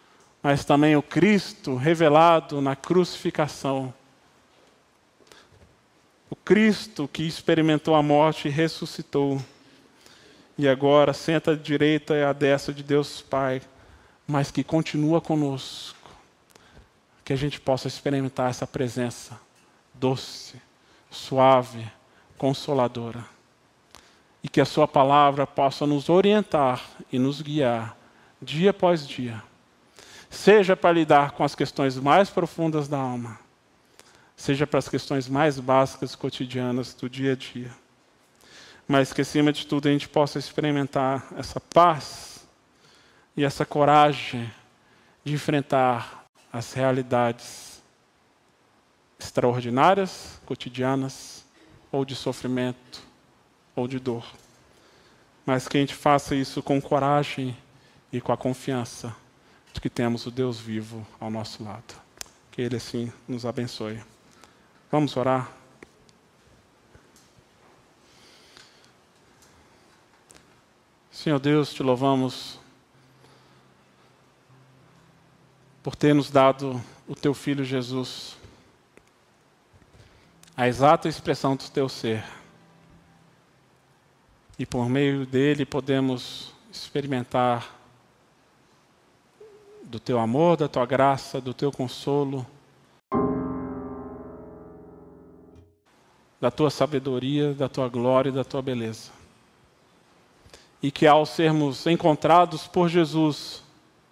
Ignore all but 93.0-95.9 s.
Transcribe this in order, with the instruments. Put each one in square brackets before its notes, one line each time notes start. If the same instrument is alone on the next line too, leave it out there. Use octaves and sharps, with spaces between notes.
[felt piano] B1 E2 C3 G4 C6